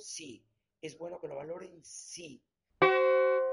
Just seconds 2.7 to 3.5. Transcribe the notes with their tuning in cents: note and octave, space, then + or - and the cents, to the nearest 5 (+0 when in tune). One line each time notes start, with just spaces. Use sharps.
F#4 +30 C5 +0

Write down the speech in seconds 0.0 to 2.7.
Sí. ¿Es bueno que lo valoren? Sí.